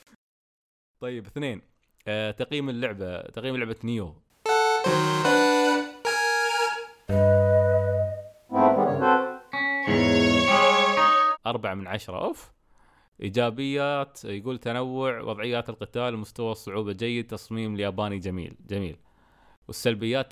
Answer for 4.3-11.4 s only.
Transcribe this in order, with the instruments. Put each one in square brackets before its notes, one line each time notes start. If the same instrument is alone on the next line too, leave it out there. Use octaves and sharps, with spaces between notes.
[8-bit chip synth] A4 F#5
D#3 F#3 C5
D4 B4 F#5
A#4 G#5 F6
[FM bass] G2 [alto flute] B4 [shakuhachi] D#5
[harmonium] G#2 A3 B3 C4 E4
D#3 G3 G#3 B3
G2 C#3 C#5
C4 F#4 A4 B4 C5
[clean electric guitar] C#4
[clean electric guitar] E2 G#2 [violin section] C#5
[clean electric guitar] G3 G#3
D#4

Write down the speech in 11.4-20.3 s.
أربعة من عشرة. أوف. إيجابيات يقول تنوع وضعيات القتال مستوى الصعوبة جيد تصميم الياباني جميل جميل. والسلبيات